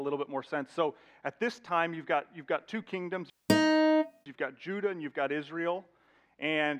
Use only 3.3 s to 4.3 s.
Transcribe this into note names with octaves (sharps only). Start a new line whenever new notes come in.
D#4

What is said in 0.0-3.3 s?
little bit more sense. So at this time, you've got, you've got two kingdoms